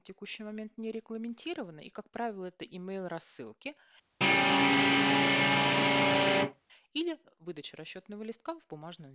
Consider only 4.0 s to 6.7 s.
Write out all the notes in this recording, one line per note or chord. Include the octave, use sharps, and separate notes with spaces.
C#3 G3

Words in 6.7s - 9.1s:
или выдача расчетного листка в бумажном